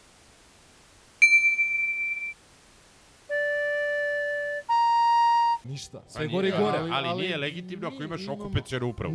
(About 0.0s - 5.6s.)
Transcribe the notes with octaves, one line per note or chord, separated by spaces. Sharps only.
D7
D5
A#5